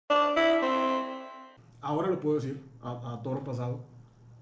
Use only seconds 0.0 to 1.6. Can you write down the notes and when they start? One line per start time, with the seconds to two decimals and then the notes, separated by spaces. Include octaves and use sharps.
0.10 D4
0.36 E4
0.62 C4